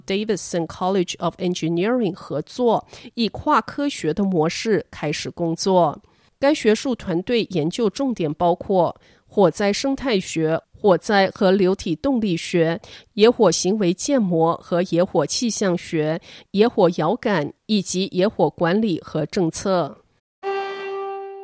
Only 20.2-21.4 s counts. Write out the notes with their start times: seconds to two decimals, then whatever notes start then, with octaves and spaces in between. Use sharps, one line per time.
20.44 G4